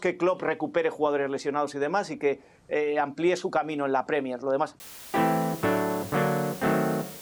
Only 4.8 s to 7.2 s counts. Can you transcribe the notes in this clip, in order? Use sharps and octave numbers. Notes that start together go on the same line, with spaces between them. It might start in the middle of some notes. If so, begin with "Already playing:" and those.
E3 A3 C4 E4 G4
A2 F#3 A3 D4
D3 F#3 A#3 D4
D#3 F#3 A3 C4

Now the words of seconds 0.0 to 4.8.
que Klopp recupere jugadores lesionados y demás y que eh, amplíe su camino en la Premier, lo demás.